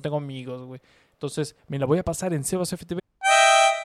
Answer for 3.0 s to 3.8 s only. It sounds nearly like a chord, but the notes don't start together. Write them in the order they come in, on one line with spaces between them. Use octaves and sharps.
G5 D#5 E5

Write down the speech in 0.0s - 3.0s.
tengo amigos, güey. Entonces me la voy a pasar en Sebas FTV,